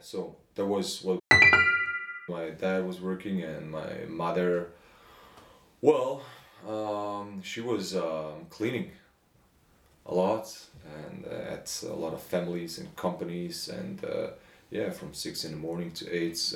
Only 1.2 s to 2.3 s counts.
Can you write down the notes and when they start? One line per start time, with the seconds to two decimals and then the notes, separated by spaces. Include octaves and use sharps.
1.31 B6
1.42 D7
1.53 F6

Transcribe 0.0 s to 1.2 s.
so that was what